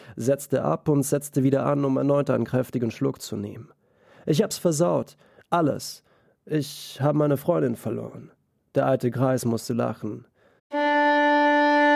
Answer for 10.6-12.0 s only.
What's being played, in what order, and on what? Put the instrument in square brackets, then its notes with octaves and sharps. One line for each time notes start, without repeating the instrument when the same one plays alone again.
[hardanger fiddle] D4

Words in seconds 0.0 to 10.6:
setzte ab und setzte wieder an, um erneut einen kräftigen Schluck zu nehmen. Ich hab's versaut. Alles. Ich habe meine Freundin verloren. Der alte Kreis musste lachen.